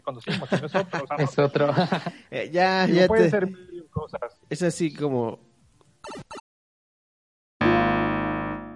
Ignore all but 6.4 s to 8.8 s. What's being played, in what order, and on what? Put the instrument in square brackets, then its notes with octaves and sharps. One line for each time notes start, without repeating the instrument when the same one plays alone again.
[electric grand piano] G#1 [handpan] A#3 F4 [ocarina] D#4